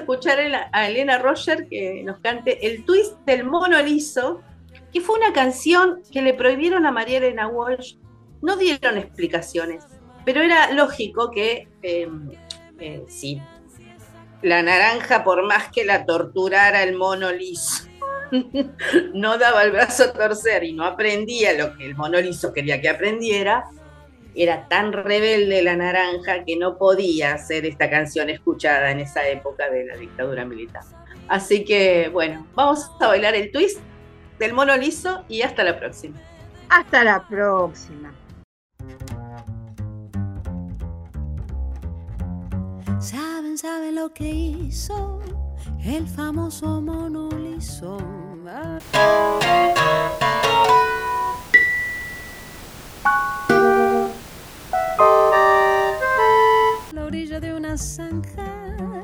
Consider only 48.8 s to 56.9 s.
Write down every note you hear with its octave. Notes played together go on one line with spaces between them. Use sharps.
G#3 E4 D5 G#5
F3 A#3 C#4 F4
D#3 E3 E4 C#5
A3 A#3 B4 D5
A2 C#4 A#4 A#5
F#4 B4
B6
G#5 C#6 F#6
A#3 G4 F#6
E5 F#5
G4 A4 D#5 C6 D#6
G4 D5 A#5
C5
A4 B5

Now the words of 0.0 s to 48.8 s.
escuchar a Elena Roger que nos cante el twist del mono liso, que fue una canción que le prohibieron a María Elena Walsh. No dieron explicaciones, pero era lógico que em, eh, sí, la naranja, por más que la torturara el mono liso, no daba el brazo a torcer y no aprendía lo que el monolizo quería que aprendiera, era tan rebelde la naranja que no podía hacer esta canción escuchada en esa época de la dictadura militar. Así que, bueno, vamos a bailar el twist del mono liso y hasta la próxima. Hasta la próxima. Saben, saben lo que hizo el famoso mono liso a